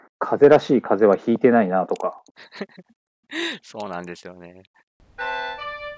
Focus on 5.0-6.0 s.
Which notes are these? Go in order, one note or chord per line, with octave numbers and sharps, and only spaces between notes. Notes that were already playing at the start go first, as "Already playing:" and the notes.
C4 B4 C5 E5 A5
D5